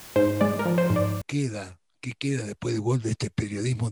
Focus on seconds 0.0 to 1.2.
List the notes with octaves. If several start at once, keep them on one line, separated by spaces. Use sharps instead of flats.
G#2 C5
G#3 D5
A#4
F3
C5
G#2
D5